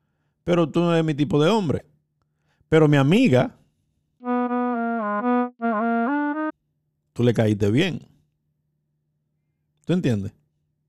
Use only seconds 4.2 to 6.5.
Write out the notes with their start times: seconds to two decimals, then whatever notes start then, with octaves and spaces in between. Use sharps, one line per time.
4.22 B3
4.49 B3
4.76 A#3
5.02 G#3
5.21 B3
5.62 A#3
5.74 G#3
5.81 A#3
6.08 D4
6.34 D#4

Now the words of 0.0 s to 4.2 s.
Pero tú no eres mi tipo de hombre. Pero mi amiga,